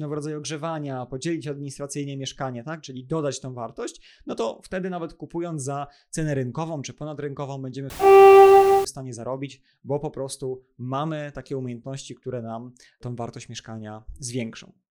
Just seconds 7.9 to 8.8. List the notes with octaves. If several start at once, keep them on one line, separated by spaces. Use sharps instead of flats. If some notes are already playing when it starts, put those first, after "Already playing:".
G4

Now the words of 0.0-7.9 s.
nowy rodzaj ogrzewania, podzielić administracyjnie mieszkanie, tak? czyli dodać tą wartość, no to wtedy nawet kupując za cenę rynkową czy ponadrynkową będziemy